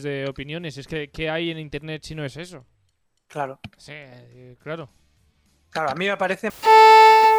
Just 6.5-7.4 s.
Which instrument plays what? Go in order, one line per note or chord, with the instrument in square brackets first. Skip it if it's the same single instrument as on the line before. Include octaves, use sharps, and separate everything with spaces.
[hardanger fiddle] A4